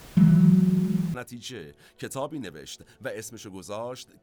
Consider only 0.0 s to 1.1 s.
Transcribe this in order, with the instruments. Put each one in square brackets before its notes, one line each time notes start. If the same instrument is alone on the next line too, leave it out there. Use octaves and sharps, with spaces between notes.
[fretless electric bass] E3 F#3 G#3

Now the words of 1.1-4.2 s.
نتیجه کتابی نوشت و اسمشو گذاشت